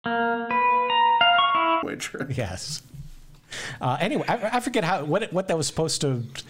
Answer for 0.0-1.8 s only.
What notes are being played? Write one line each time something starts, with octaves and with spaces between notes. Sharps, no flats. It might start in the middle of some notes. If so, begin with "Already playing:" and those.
A#3
B4
A#5
F5
C#6
E4